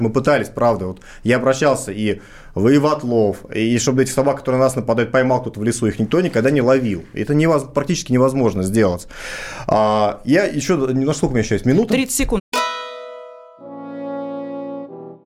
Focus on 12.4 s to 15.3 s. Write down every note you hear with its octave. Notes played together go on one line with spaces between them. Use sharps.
B4 D#5 E5
A#2 F3 C#4
B2 E3 G3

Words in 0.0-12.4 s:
Мы пытались, правда. Вот я обращался и в Иватлов, и чтобы этих собак, которые на нас нападают, поймал кто-то в лесу, их никто никогда не ловил. Это невоз... практически невозможно сделать. А, я еще, ну сколько у меня еще есть? Минута? 30 секунд.